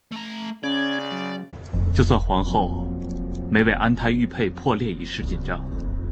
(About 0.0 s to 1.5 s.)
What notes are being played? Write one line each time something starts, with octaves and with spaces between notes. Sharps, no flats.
A3 A#5
C#3 C#4 D5 G#6
F#3